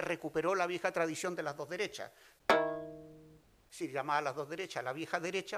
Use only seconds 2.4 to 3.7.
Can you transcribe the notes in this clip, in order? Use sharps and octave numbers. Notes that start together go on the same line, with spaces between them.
D#3 E4